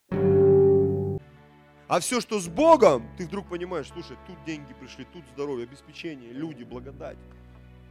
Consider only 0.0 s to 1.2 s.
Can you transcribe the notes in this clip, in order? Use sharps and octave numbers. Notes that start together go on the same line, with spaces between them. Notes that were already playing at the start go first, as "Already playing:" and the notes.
G2 D3 F#3 C#4 G4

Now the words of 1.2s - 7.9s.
А все, что с Богом, ты вдруг понимаешь, слушай, тут деньги пришли, тут здоровье, обеспечение, люди, благодать.